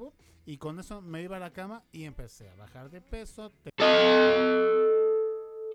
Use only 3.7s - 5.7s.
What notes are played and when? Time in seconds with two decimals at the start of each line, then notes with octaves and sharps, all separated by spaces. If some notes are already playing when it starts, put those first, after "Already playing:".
3.80 A4 D#5